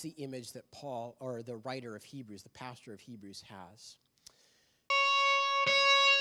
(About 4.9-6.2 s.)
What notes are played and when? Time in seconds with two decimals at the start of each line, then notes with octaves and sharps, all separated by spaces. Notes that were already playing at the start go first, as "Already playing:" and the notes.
Already playing: C#5
5.67 C#5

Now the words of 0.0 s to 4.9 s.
the image that Paul, or the writer of Hebrews, the pastor of Hebrews, has.